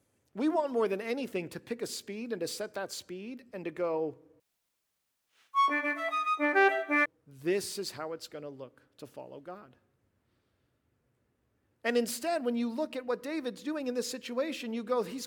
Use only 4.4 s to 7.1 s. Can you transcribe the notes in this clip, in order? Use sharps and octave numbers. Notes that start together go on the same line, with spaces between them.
C#6
D4
D4
E5
D#6
D#6
D4
G4
E5
D4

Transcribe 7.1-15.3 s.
this is how it's going to look to follow God. And instead, when you look at what David's doing in this situation, you go, he's